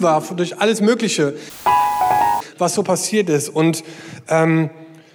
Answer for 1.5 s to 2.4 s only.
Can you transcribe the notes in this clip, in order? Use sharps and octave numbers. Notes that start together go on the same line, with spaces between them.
G#5 B5
F#5
G#5
A#5